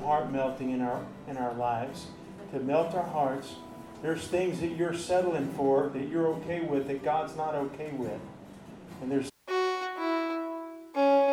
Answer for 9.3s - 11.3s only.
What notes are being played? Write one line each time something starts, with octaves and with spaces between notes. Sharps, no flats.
F#4
E4
C#4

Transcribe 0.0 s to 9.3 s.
heart melting in our in our lives, to melt our hearts. There's things that you're settling for that you're okay with that God's not okay with. And there's